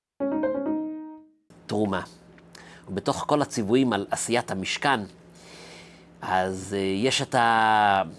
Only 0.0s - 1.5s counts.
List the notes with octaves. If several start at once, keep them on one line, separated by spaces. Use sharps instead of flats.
C#4
D#4
C5
C#4
D#4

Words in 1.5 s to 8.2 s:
תרומה. ובתוך כל הציוויים על עשיית המשכן, אז uh, יש את ה...